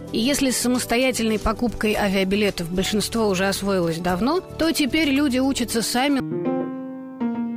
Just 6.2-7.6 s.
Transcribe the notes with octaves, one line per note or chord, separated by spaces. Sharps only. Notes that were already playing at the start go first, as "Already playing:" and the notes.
Already playing: D#3
F3
C4
C4
A#3
A#3